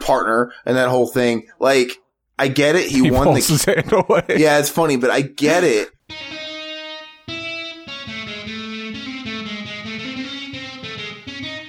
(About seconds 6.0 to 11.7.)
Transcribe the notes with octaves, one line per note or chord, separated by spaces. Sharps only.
D#4
C#4
D#4
E4
C#4
A3
G#3
A3
C#4
C4
A3
G#3
G#3
A3
A3
C4
C4
C#4
C4
A3
G#3
C#4
D#4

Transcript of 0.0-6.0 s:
partner," and that whole thing. Like, I get it. He, He won pulls the. his hand away. Yeah, it's funny, but I get it.